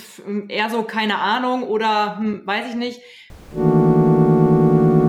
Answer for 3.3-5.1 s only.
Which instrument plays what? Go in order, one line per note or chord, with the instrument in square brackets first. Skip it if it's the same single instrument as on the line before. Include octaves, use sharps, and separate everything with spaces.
[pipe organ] D#3 E3 A3 A#3 D4 F#4